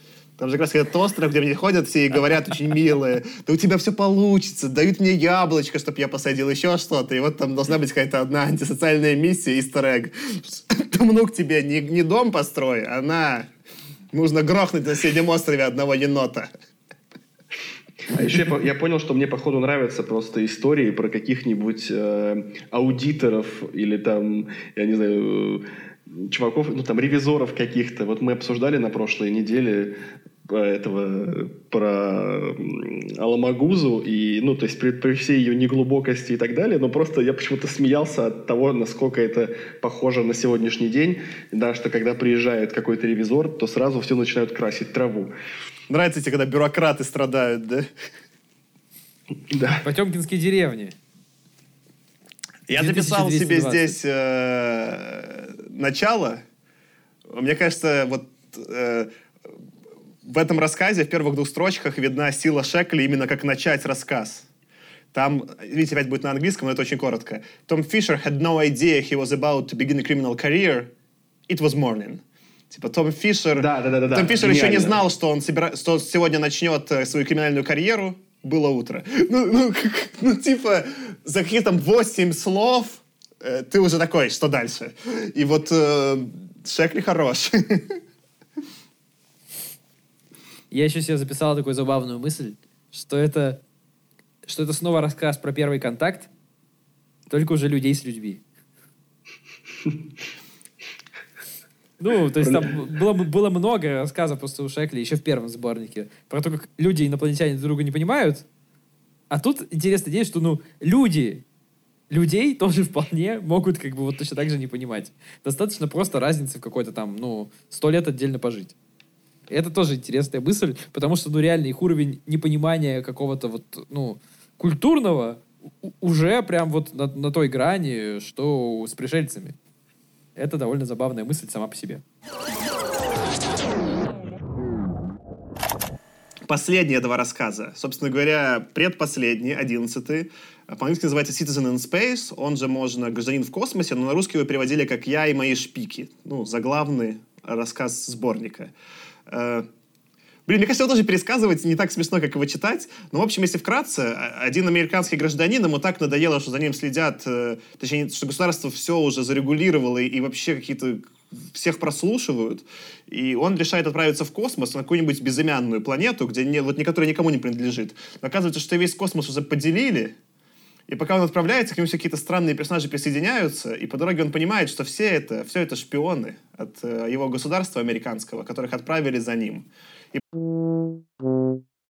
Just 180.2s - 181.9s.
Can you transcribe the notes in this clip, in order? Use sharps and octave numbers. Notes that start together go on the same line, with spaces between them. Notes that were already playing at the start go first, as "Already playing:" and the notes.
E3
C3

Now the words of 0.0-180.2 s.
Там же как раз этот остров, где мне ходят все и говорят очень милые, да у тебя все получится, дают мне яблочко, чтобы я посадил еще что-то, и вот там должна быть какая-то одна антисоциальная миссия, истер эгг. Внук тебе не, не дом построй, а на, Нужно грохнуть на соседнем острове одного енота. А еще я, я понял, что мне, походу, нравятся просто истории про каких-нибудь э, аудиторов или там, я не знаю, э, чуваков, ну там, ревизоров каких-то. Вот мы обсуждали на прошлой неделе этого про Аламагузу и ну то есть при, при всей ее неглубокости и так далее но просто я почему-то смеялся от того насколько это похоже на сегодняшний день да что когда приезжает какой-то ревизор то сразу все начинают красить траву. Нравится тебе когда бюрократы страдают да? Да. Потемкинские деревни. Я записал себе здесь э, начало. Мне кажется вот э, в этом рассказе в первых двух строчках видна сила Шекли именно как начать рассказ. Там, видите, опять будет на английском, но это очень коротко. Том Фишер had no idea he was about to begin a criminal career. It was morning. Типа Том Фишер... Да, да, да, да. Том Фишер еще не знал, что он, собира... что сегодня начнет э, свою криминальную карьеру. Было утро. Ну, ну, ну типа, за какие-то 8 слов э, ты уже такой, что дальше? И вот э, Шекли хорош. Я еще себе записал такую забавную мысль, что это, что это снова рассказ про первый контакт, только уже людей с людьми. Ну, то есть там было, было много рассказов просто у Шекли еще в первом сборнике про то, как люди инопланетяне друг друга не понимают. А тут интересная идея, что, ну, люди людей тоже вполне могут как бы вот точно так же не понимать. Достаточно просто разницы в какой-то там, ну, сто лет отдельно пожить. Это тоже интересная мысль, потому что, ну, реально, их уровень непонимания какого-то вот, ну, культурного уже прям вот на, на той грани, что с пришельцами. Это довольно забавная мысль сама по себе. Последние два рассказа. Собственно говоря, предпоследний, одиннадцатый. По-английски называется Citizen in Space. Он же можно «Гражданин в космосе», но на русский его переводили как «Я и мои шпики». Ну, заглавный рассказ сборника. Э, блин, мне кажется, его тоже пересказывать не так смешно, как его читать. Но, в общем, если вкратце, один американский гражданин, ему так надоело, что за ним следят, э, точнее, что государство все уже зарегулировало и, вообще какие-то всех прослушивают, и он решает отправиться в космос на какую-нибудь безымянную планету, где не, вот, которая никому не принадлежит. Но оказывается, что весь космос уже поделили, и пока он отправляется, к нему все какие-то странные персонажи присоединяются, и по дороге он понимает, что все это, все это шпионы от э, его государства американского, которых отправили за ним. И